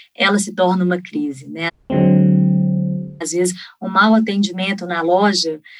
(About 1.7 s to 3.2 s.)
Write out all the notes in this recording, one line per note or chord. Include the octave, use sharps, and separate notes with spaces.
D3 F#3 G#3 C4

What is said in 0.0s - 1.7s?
ela se torna uma crise, né?